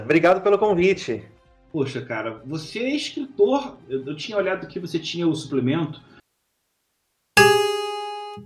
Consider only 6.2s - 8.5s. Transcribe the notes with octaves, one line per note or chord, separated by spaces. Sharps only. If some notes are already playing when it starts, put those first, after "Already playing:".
G4 G#4 G#6